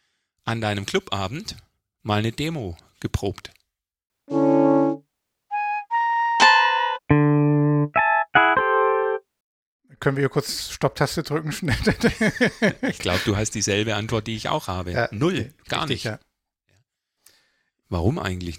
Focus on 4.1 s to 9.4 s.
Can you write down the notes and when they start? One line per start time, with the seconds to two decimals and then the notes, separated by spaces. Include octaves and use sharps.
4.31 D3 C#4 E4
5.51 G#5
5.91 A#5
6.40 B4 C5 A5
7.11 D3
7.96 E5 G#5 A5
8.35 E4 G#4 F#5
8.57 G4 A4 C5